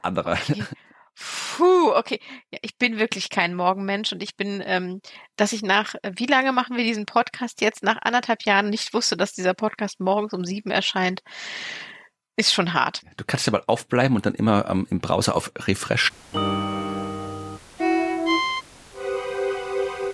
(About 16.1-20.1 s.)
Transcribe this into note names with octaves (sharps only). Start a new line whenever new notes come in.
G2 D#3 A#4 D#6 F#7
E4 F#4
C6
G4 B4 C5 F#5 D#6